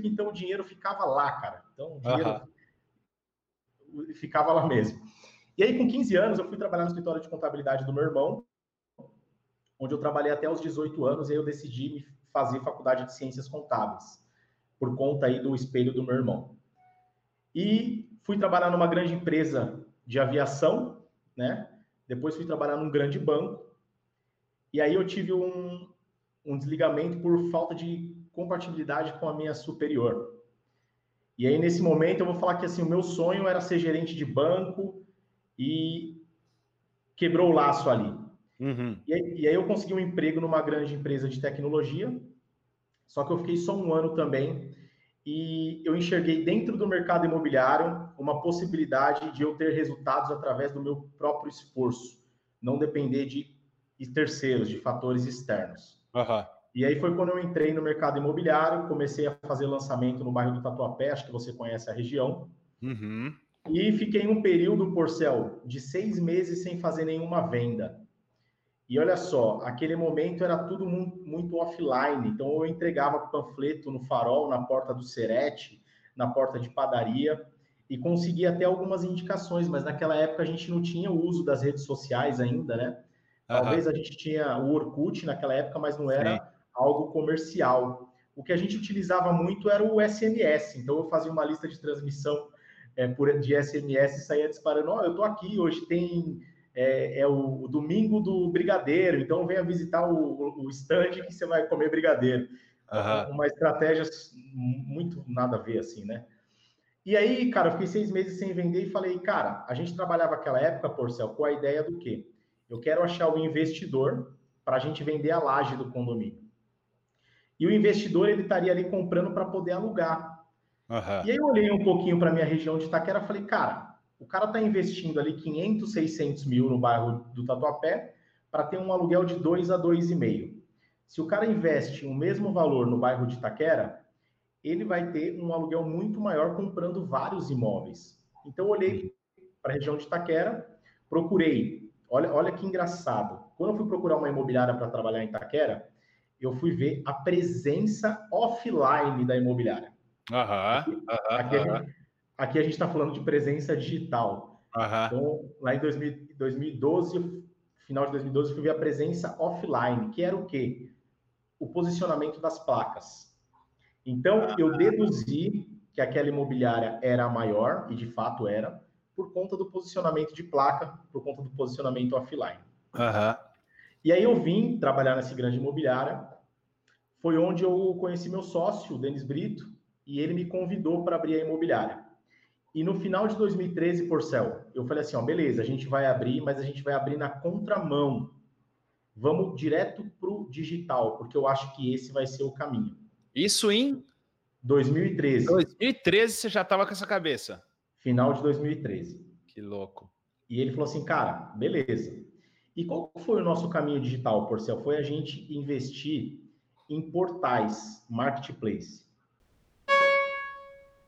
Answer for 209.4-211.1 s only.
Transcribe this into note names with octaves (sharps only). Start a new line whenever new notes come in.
C#5